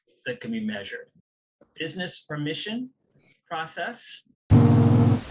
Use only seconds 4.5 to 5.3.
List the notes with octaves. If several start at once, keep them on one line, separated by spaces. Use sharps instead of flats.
G#2 B2 D3 A#3